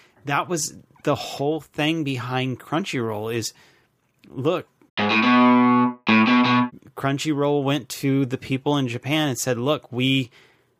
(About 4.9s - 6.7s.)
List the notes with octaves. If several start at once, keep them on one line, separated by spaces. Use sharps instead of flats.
G#2
A2
B2
A2
B2
B2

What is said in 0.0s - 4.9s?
that was the whole thing behind Crunchyroll is look,